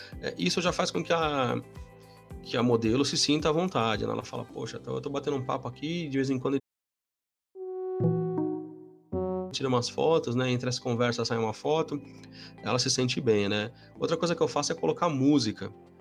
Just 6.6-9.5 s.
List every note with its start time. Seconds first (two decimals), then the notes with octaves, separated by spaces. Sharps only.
7.57 F#4
8.00 A#2 E3
8.38 D#4
9.13 F2 F#3